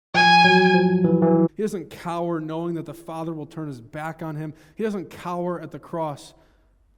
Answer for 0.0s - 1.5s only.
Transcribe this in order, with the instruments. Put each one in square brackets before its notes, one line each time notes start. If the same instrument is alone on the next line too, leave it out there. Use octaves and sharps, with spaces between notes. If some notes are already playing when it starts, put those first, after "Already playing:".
[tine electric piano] F3 [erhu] G#5
[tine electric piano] F#3
F3
E3
E3